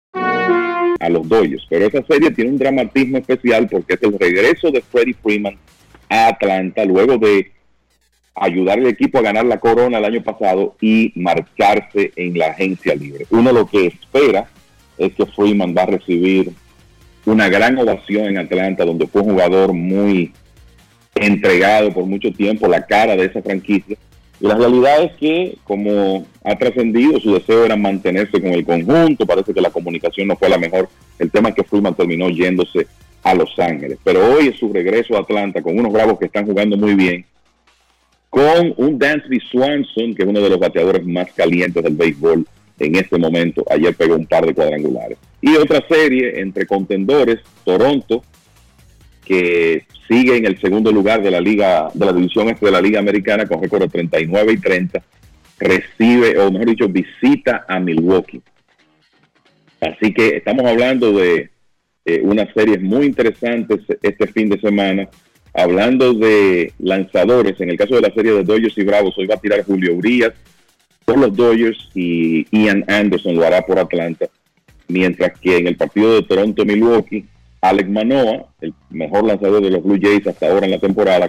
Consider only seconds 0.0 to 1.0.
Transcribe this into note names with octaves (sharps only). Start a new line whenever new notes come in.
B1 A#2 F#4
F4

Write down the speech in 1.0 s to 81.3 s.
a los Dodgers. Pero esa serie tiene un dramatismo especial porque es el regreso de Freddie Freeman a Atlanta luego de ayudar al equipo a ganar la corona el año pasado y marcharse en la agencia libre. Uno lo que espera es que Freeman va a recibir una gran ovación en Atlanta, donde fue un jugador muy entregado por mucho tiempo, la cara de esa franquicia. La realidad es que, como ha trascendido, su deseo era mantenerse con el conjunto, parece que la comunicación no fue la mejor. El tema es que Freeman terminó yéndose a Los Ángeles. Pero hoy es su regreso a Atlanta con unos bravos que están jugando muy bien, con un Dansby Swanson, que es uno de los bateadores más calientes del béisbol en este momento. Ayer pegó un par de cuadrangulares. Y otra serie entre contendores, Toronto, que sigue en el segundo lugar de la liga, de la división este de la Liga Americana con récord de 39 y 30, recibe, o mejor dicho, visita a Milwaukee. Así que estamos hablando de eh, unas series muy interesantes este fin de semana. Hablando de lanzadores, en el caso de la serie de Dodgers y Bravos, hoy va a tirar Julio Urias por los Dodgers y Ian Anderson lo hará por Atlanta. Mientras que en el partido de Toronto-Milwaukee, Alec Manoa, el mejor lanzador de los Blue Jays hasta ahora en la temporada,